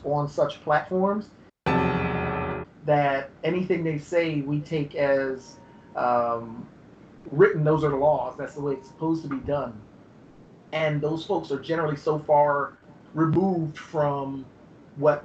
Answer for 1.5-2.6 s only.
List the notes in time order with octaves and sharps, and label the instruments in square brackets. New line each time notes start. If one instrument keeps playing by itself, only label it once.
[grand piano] E1 B1 F2 C3 A5